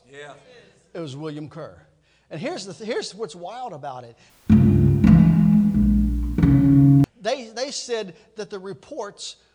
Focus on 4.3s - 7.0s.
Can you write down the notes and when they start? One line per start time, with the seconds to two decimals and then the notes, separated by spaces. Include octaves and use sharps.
4.49 C#2 G2
5.04 E3 G#3
5.74 A#1
6.38 D#2 C#3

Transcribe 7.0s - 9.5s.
They, they said that the reports